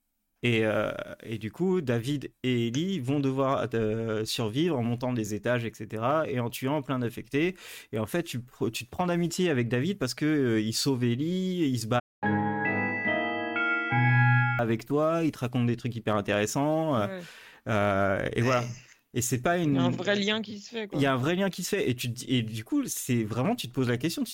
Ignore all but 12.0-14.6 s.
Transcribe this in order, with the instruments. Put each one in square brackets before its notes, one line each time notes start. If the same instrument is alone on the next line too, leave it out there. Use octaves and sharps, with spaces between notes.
[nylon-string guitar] G#2 D3 [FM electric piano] G#5 G#6
[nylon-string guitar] G3 B3 E4 [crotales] B6 E7
[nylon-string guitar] A#3 D#4 E4 [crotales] B6 G7
[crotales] F6 C#7 E7
[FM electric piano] B2 [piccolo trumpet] G#5 [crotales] C#7